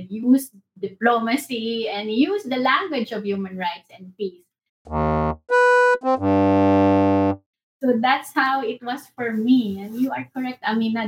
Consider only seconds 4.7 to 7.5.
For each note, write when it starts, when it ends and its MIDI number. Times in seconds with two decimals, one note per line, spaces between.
4.88 5.30 39
5.51 5.94 71
6.04 6.14 60
6.18 7.31 43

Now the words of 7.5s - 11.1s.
So that's how it was for me. And you are correct, Amina.